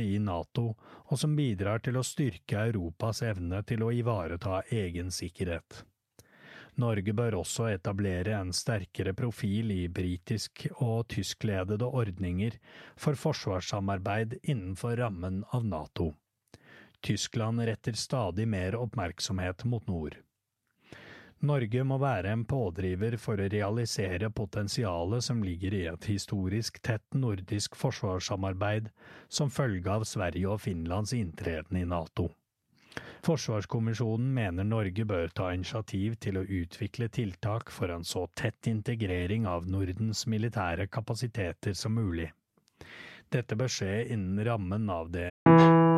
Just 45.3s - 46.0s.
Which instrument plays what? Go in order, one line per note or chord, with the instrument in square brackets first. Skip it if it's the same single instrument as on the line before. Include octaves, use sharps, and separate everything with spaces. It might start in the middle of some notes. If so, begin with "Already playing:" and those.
[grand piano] E3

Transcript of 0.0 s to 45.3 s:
i NATO, og som bidrar til å styrke Europas evne til å ivareta egen sikkerhet. Norge bør også etablere en sterkere profil i britisk- og tyskledede ordninger for forsvarssamarbeid innenfor rammen av NATO. Tyskland retter stadig mer oppmerksomhet mot nord. Norge må være en pådriver for å realisere potensialet som ligger i et historisk tett nordisk forsvarssamarbeid som følge av Sverige og Finlands inntreden i NATO. Forsvarskommisjonen mener Norge bør ta initiativ til å utvikle tiltak for en så tett integrering av Nordens militære kapasiteter som mulig. Dette bør skje innen rammen av det